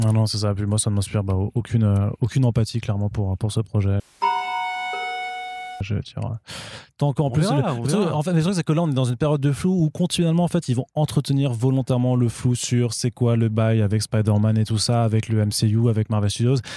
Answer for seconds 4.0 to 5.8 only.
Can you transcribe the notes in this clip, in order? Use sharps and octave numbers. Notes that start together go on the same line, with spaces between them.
F#5 A#5 B5
A#4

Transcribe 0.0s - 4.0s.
Non, non, c'est ça. Puis moi, ça ne m'inspire bah, aucune, euh, aucune empathie, clairement, pour, pour ce projet.